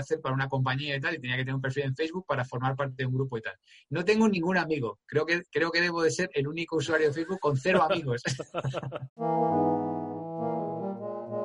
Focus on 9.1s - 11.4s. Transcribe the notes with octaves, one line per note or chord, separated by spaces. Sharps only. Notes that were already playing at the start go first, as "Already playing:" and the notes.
E3 A#3
A#3
G#2 B3
E3
E3
A#2 A#3
G#3
A#2
G3
A#2 G#3
A#2 G#3